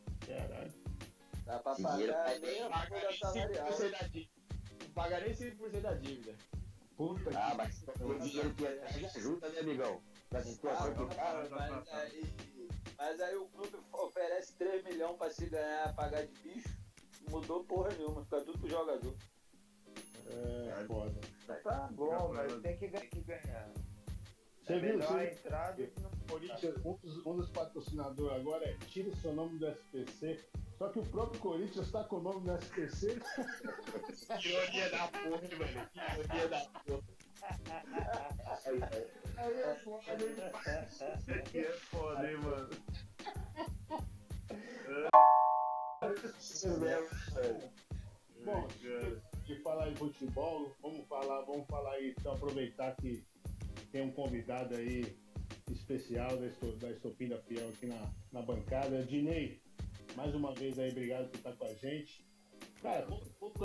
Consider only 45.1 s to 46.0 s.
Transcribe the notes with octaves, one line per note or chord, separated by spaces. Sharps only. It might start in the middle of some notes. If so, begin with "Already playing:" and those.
D#5 F#5 G#5 A5 C6 C#6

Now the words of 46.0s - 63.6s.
Bom, cara. de falar em futebol, vamos falar, vamos falar aí, então aproveitar que tem um convidado aí especial da Estopim da Fiel aqui na, na bancada. Dinei, mais uma vez aí, obrigado por estar com a gente. Cara, conta um pouco